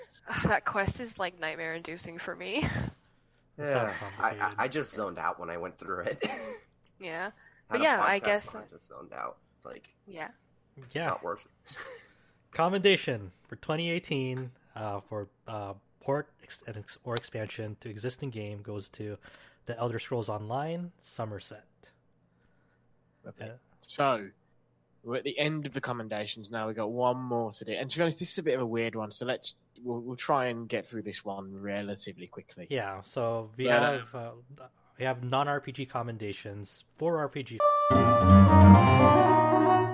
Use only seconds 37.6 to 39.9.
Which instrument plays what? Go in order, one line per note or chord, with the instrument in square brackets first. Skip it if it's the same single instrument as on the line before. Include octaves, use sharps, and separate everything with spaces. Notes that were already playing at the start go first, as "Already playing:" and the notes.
Already playing: [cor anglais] D5
[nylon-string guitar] C3
A#2
F#2
G2
[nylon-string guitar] F#2 [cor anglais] D#4
[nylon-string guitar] G2 [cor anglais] A#3
[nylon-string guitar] A#2 [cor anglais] C4
[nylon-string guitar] C3
[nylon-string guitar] A#2 [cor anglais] D4
[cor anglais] F#4
D#4
F#4
D#4
F#4